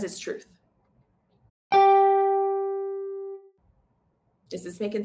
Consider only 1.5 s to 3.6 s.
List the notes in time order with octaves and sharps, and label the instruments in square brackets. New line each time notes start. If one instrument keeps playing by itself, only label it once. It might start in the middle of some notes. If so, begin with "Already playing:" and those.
[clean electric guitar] G4 G5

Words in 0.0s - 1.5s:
it's truth.